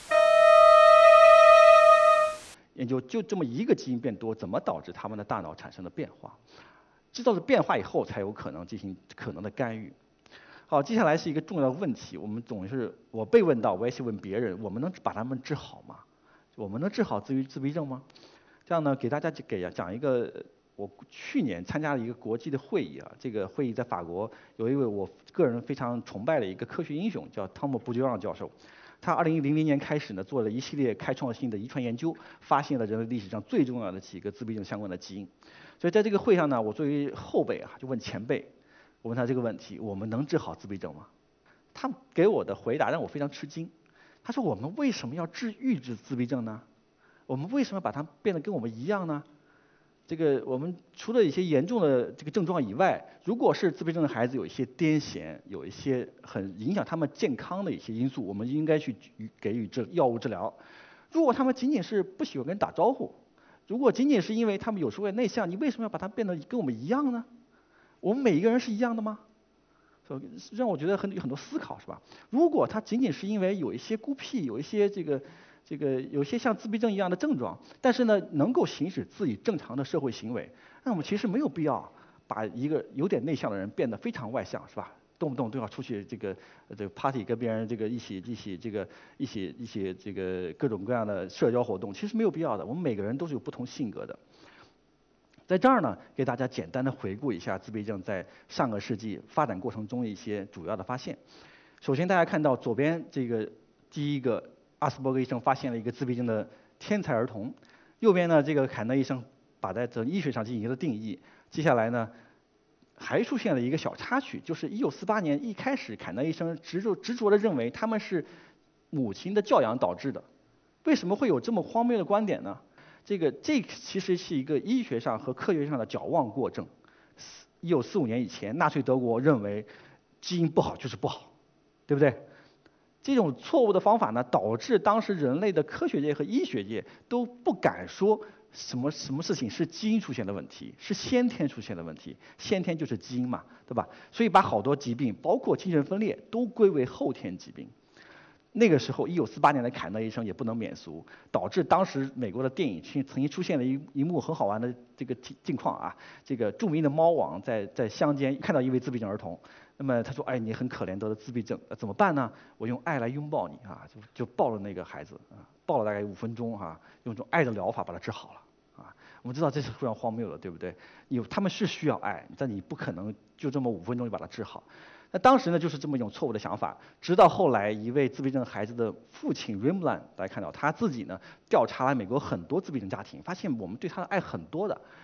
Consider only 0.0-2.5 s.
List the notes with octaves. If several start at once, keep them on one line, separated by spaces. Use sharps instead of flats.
D#5 E5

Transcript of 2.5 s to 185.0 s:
研究就这么一个基因变多，怎么导致他们的大脑产生了变化？知道了变化以后，才有可能进行可能的干预。好，接下来是一个重要的问题，我们总是我被问到，我也去问别人，我们能把他们治好吗？我们能治好自闭自闭症吗？这样呢，给大家给讲一个，我去年参加了一个国际的会议啊，这个会议在法国，有一位我个人非常崇拜的一个科学英雄，叫汤姆布吉让教授。他2000年开始呢，做了一系列开创性的遗传研究，发现了人类历史上最重要的几个自闭症相关的基因。所以在这个会上呢，我作为后辈啊，就问前辈，我问他这个问题：我们能治好自闭症吗？他给我的回答让我非常吃惊。他说：“我们为什么要治预治自闭症呢？我们为什么把它变得跟我们一样呢？这个我们除了一些严重的这个症状以外，如果是自闭症的孩子有一些癫痫，有一些很影响他们健康的一些因素，我们应该去给予治药物治疗。如果他们仅仅是不喜欢跟人打招呼，如果仅仅是因为他们有时候会内向，你为什么要把它变得跟我们一样呢？我们每一个人是一样的吗？”所以让我觉得很有很多思考，是吧？如果他仅仅是因为有一些孤僻，有一些这个这个有些像自闭症一样的症状，但是呢，能够行使自己正常的社会行为，那我们其实没有必要把一个有点内向的人变得非常外向，是吧？动不动都要出去这个 这个 party 跟别人这个一起一起这个 一起一起这个各种各样的社交活动，其实没有必要的。我们每个人都是有不同性格的。在这儿呢，给大家简单的回顾一下自闭症在上个世纪发展过程中一些主要的发现。首先，大家看到左边这个第一个阿斯伯格医生发现了一个自闭症的天才儿童。右边呢，这个凯纳医生把在这医学上进行了定义。接下来呢，还出现了一个小插曲，就是1948年一开始，凯纳医生执着执着的认为他们是 母亲的教养导致的。为什么会有这么荒谬的观点呢？这个这其实是一个医学上和科学上的矫枉过正。一九四五年以前，纳粹德国认为基因不好就是不好，对不对？这种错误的方法呢，导致当时人类的科学界和医学界都不敢说什么什么事情是基因出现的问题，是先天出现的问题。先天就是基因嘛，对吧？所以把好多疾病，包括精神分裂，都归为后天疾病。那个时候，一九四八年的凯纳医生也不能免俗，导致当时美国的电影曾曾经出现了一一幕很好玩的这个境境况啊，这个著名的猫王在在乡间看到一位自闭症儿童，那么他说：“哎，你很可怜，得了自闭症，怎么办呢？我用爱来拥抱你啊，就就抱了那个孩子啊，抱了大概五分钟哈，用这种爱的疗法把他治好了啊。我们知道这是非常荒谬的，对不对？有他们是需要爱，但你不可能就这么五分钟就把他治好。”那当时呢，就是这么一种错误的想法。直到后来，一位自闭症孩子的父亲 Rimland 大家看到他自己呢，调查了美国很多自闭症家庭，发现我们对他的爱很多的，